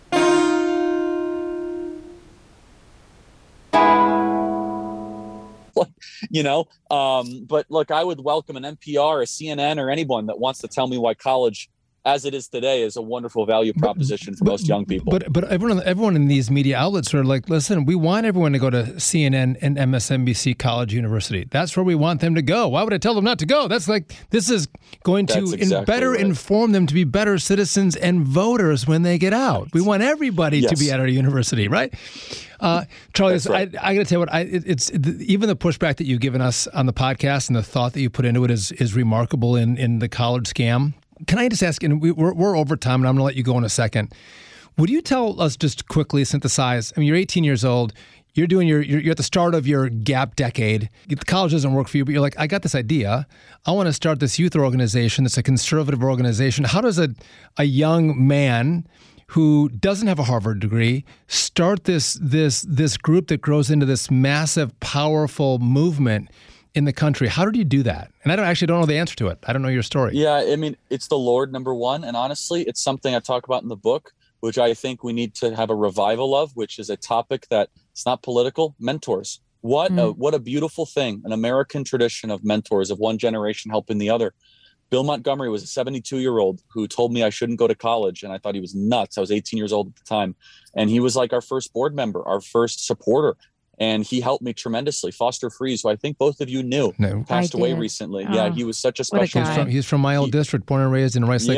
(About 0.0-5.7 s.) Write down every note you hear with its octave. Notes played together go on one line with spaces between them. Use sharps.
D#4 F4
A2 G#3 B3 E4 G#5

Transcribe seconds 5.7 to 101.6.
like, you know, um, but look, I would welcome an NPR, a CNN, or anyone that wants to tell me why college as it is today is a wonderful value proposition but, for most young people. But but everyone everyone in these media outlets are like, listen, we want everyone to go to CNN and MSNBC College University. That's where we want them to go. Why would I tell them not to go? That's like this is going to exactly in, better right. inform them to be better citizens and voters when they get out. Right. We want everybody yes. to be at our university, right? Uh, Charlie, right. I, I got to tell you what I, it, it's it, even the pushback that you've given us on the podcast and the thought that you put into it is is remarkable in in the college scam can I just ask, and we, are we're over time, and I'm going to let you go in a second. Would you tell us just quickly synthesize? I mean, you're 18 years old. You're doing your, you're, at the start of your gap decade. The college doesn't work for you, but you're like, I got this idea. I want to start this youth organization. It's a conservative organization. How does a, a young man who doesn't have a Harvard degree start this this this group that grows into this massive, powerful movement? In the country. How did you do that? And I don't actually don't know the answer to it. I don't know your story. Yeah, I mean, it's the Lord number one, and honestly, it's something I talk about in the book, which I think we need to have a revival of, which is a topic that it's not political. Mentors. What mm. a, what a beautiful thing, an American tradition of mentors of one generation helping the other. Bill Montgomery was a 72 year old who told me I shouldn't go to college. And I thought he was nuts. I was 18 years old at the time. And he was like our first board member, our first supporter. And he helped me tremendously. Foster Friess, who I think both of you knew, no. passed away recently. Oh, yeah, he was such a special. A he's, from, he's, from, my old he, district, born and raised in Rice Lake,